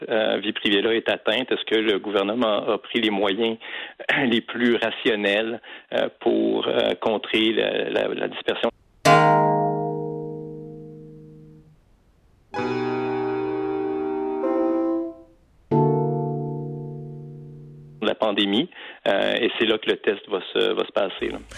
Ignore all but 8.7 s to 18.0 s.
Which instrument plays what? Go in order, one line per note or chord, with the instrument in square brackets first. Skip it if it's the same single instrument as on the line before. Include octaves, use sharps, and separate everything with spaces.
[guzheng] D#3 G#3 A#3
[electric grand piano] B2 B4 G#5 [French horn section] A3 D#4 G4
[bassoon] C4 [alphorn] E4
[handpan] D3 A#3 E4 F#4 A4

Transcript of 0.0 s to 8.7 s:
euh, vie privée-là est atteinte? Est-ce que le gouvernement a pris les moyens les plus rationnels euh, pour contrer la, dispersion